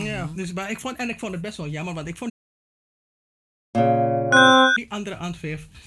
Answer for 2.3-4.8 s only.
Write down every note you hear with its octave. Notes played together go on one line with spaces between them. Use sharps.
A#2 C#3
C4 F#6 G6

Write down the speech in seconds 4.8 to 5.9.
die andere Antwerp,